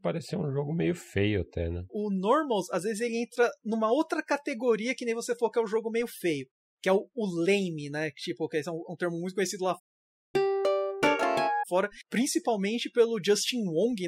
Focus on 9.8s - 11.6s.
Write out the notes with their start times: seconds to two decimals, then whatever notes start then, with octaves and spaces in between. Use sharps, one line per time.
10.35 G4
10.65 D5
11.03 D4 A4 A#4 C#5 D5
11.19 A3 C#4 F4
11.37 G#5